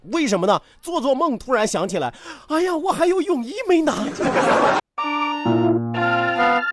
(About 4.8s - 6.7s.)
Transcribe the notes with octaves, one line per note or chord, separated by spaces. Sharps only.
D4 A#5 D6
A#2 E4 F4
C4 F4 A5 F6
B3 F5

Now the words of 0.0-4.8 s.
为什么呢？做做梦，突然想起来，哎呀，我还有泳衣没拿！